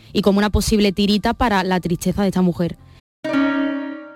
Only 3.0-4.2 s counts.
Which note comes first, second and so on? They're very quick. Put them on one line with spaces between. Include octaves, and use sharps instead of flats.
D#4 D5 C#4